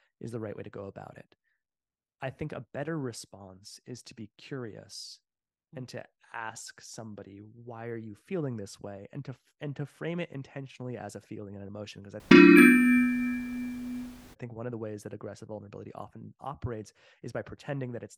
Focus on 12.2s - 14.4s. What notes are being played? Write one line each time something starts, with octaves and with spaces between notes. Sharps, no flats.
F#3 A3 C4 D4 E4 F4
B3 G#6 D7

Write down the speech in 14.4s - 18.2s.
think one of the ways that aggressive vulnerability often operates is by pretending that it's